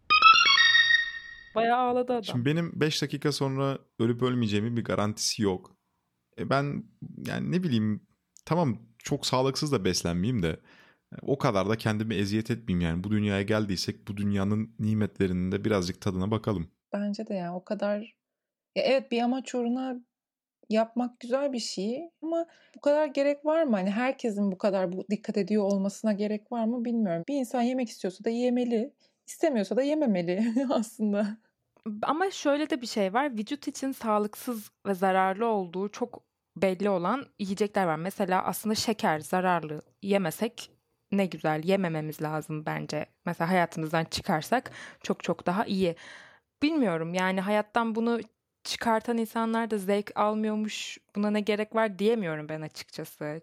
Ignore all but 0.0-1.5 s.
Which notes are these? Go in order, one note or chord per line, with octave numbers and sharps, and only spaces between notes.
D#6
E6
F6
C#6
A#6